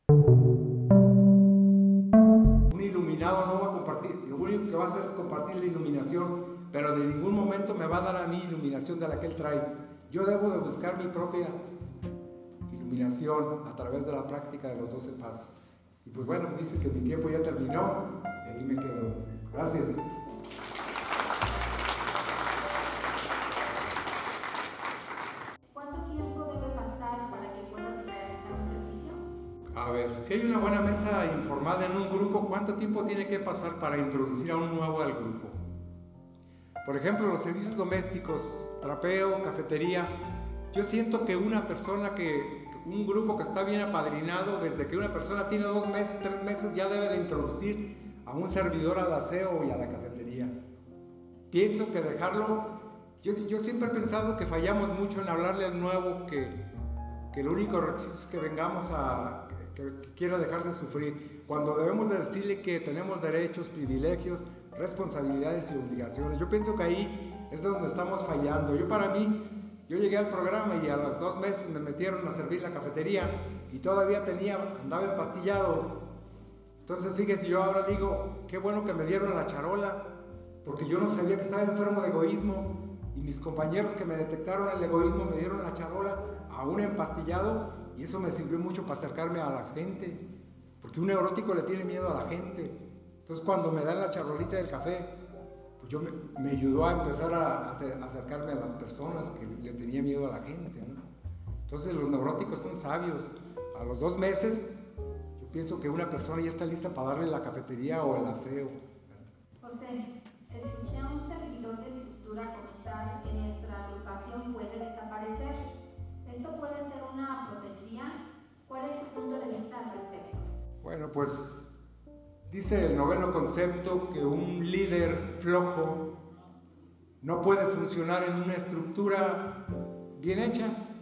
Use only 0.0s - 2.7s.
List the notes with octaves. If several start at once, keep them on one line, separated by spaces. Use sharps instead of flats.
D3
B2
G3
A3
F#1